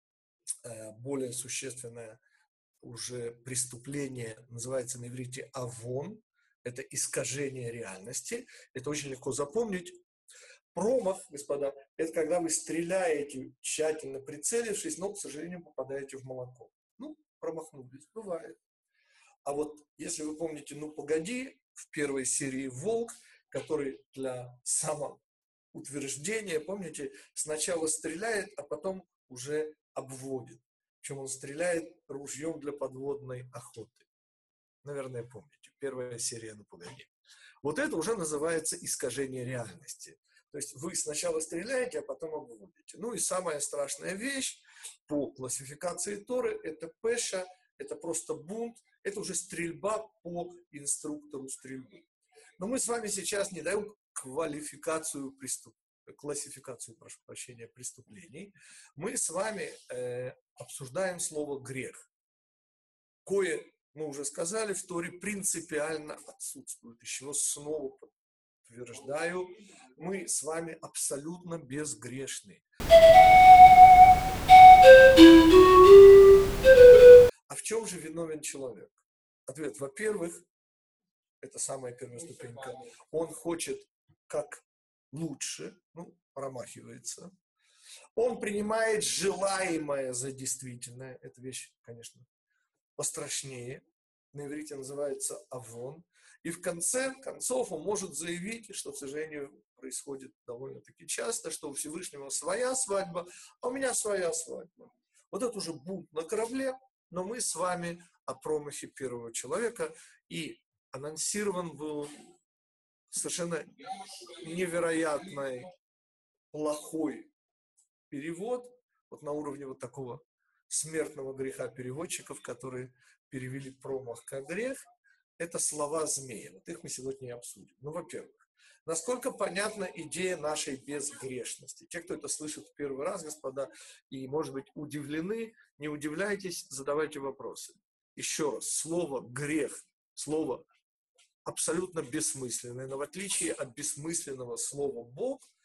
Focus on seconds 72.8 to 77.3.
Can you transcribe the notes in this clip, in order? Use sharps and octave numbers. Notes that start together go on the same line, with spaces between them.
E5
E5
F#5
F#5
C5
E4
F#4
G4
C5
B4
A4
B4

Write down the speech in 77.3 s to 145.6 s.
А в чем же виновен человек? Ответ, во-первых, это самая первая ступенька, он хочет как лучше, ну, промахивается. Он принимает желаемое за действительное. Эта вещь, конечно, пострашнее на иврите называется авон. И в конце концов он может заявить, что, к сожалению, происходит довольно-таки часто, что у Всевышнего своя свадьба, а у меня своя свадьба. Вот это уже бунт на корабле, но мы с вами о промахе первого человека, и анонсирован был совершенно невероятный плохой перевод, вот на уровне вот такого смертного греха переводчиков, которые перевели промах как грех, это слова змея. Вот их мы сегодня и обсудим. Ну, во-первых, насколько понятна идея нашей безгрешности? Те, кто это слышит в первый раз, господа, и, может быть, удивлены, не удивляйтесь, задавайте вопросы. Еще раз, слово «грех», слово абсолютно бессмысленное, но в отличие от бессмысленного слова «бог»,